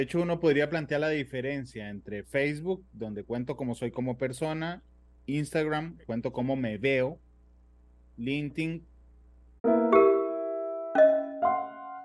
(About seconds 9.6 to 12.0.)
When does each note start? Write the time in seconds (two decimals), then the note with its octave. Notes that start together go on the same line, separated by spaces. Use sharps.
9.64 A#3 B3 E4
9.93 E4 G4 A#4
10.95 C#4 D#5
11.42 F5 F#5 C6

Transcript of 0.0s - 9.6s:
hecho uno podría plantear la diferencia entre Facebook, donde cuento cómo soy como persona, Instagram, cuento cómo me veo, LinkedIn,